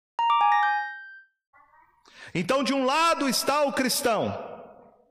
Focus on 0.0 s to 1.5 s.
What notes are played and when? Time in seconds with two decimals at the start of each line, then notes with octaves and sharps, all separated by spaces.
0.19 A#5
0.30 D6
0.41 G#5
0.52 A#6
0.63 G6